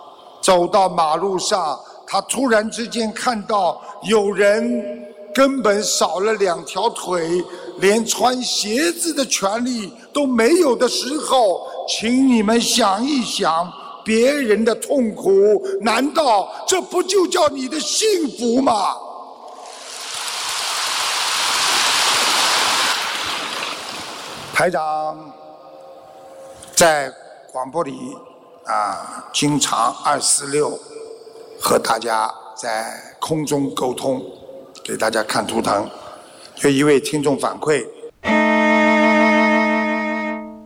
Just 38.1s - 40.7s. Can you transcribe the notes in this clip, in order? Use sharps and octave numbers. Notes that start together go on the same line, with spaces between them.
A3 D#4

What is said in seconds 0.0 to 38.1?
走到马路上。他突然之间看到有人根本少了两条腿，连穿鞋子的权利都没有的时候，请你们想一想，别人的痛苦，难道这不就叫你的幸福吗？台长在广播里啊，经常二四六。和大家在空中沟通，给大家看图腾。有一位听众反馈，